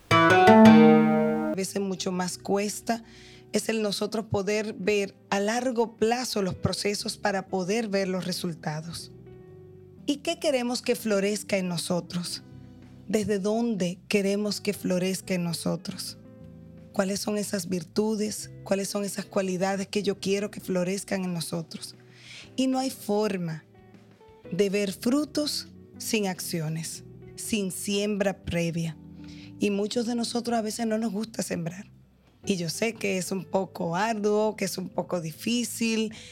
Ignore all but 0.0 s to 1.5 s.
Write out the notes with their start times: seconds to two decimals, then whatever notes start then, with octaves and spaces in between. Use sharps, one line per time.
0.11 E3
0.30 F#3
0.47 A3
0.65 D#3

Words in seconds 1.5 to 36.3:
veces mucho más cuesta, es el nosotros poder ver a largo plazo los procesos para poder ver los resultados. ¿Y qué queremos que florezca en nosotros? ¿Desde dónde queremos que florezca en nosotros? ¿Cuáles son esas virtudes? ¿Cuáles son esas cualidades que yo quiero que florezcan en nosotros? Y no hay forma de ver frutos sin acciones, sin siembra previa. Y muchos de nosotros a veces no nos gusta sembrar. Y yo sé que es un poco arduo, que es un poco difícil,